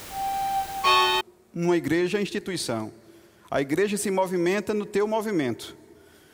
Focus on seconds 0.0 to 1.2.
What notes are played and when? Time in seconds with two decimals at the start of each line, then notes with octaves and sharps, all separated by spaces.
0.13 G5
0.84 F#4 D#5 A5 C#6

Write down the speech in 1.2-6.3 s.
numa igreja instituição. A igreja se movimenta no teu movimento.